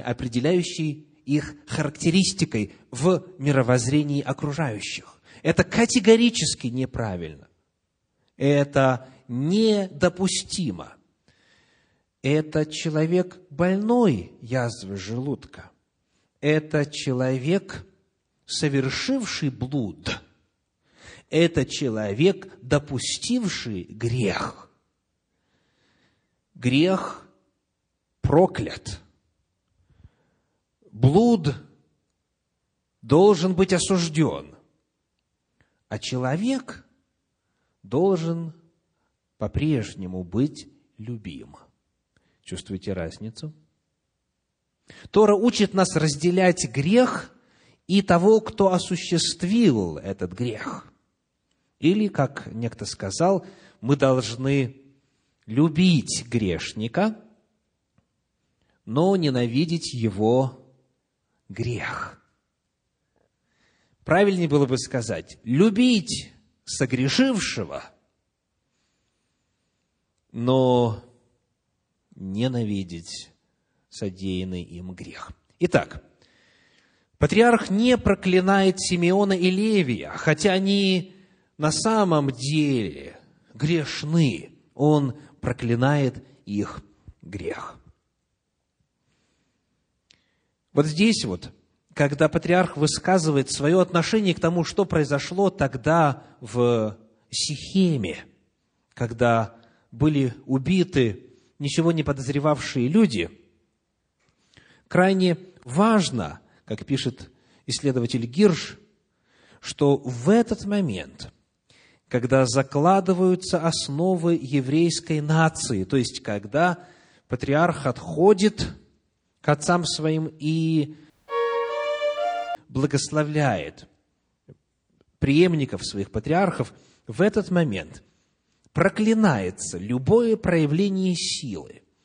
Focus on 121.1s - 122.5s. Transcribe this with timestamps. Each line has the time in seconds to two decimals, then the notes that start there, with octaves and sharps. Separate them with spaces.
121.29 A#4 C#5
121.66 D5
122.19 F5